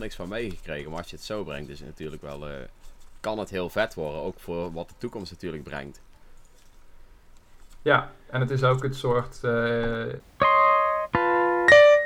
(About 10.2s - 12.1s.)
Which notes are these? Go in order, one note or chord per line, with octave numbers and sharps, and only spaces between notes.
C#5 D#5 C6
F4 B4 A5
D5 A#6